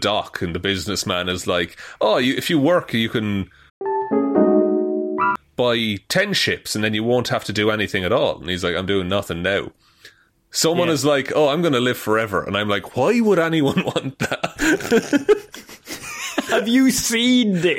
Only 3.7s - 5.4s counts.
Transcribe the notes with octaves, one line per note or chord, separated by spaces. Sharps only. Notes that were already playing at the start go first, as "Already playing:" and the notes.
G4 A5
A3 C#4 G#4
G#3 A3 D#4 F#4
B5 D6 E6 F6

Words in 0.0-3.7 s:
dock and the businessman is like, oh, you, if you work, you can